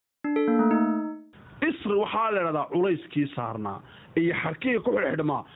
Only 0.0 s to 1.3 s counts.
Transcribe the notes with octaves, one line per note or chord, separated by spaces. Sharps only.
D4
A4
A#3
A3
D#4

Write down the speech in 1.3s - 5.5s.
Isri waxaa la idhahdaa culayskii saarnaa iyo xarkihii ku xidhxidhmaa